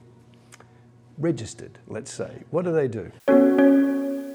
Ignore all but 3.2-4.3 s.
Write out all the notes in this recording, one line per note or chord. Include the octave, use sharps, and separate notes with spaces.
B3 C#4 F#4 A4 C#5
C#4 C#5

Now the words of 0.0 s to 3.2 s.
registered, let's say. What do they do?